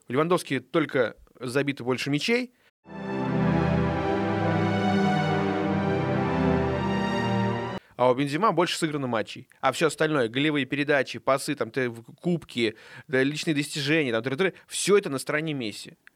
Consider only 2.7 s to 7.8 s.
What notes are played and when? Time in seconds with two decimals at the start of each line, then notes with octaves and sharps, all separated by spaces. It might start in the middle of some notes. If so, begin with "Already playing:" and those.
2.83 E2 C3 E3 G3 A5
3.30 G#5
3.75 G#2 E3 G3 G5
4.22 F#5
4.68 G2 D#3 G3
5.61 E2 C3 E3 G3 G5
6.08 A5
6.53 A#2 G3 A#5
7.46 B2 F#3 B5